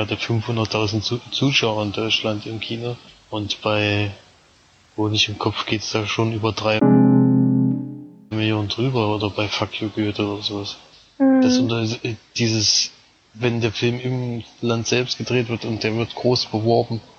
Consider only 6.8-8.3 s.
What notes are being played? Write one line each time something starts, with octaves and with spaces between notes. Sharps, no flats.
C3 F3 G#3 C4 D4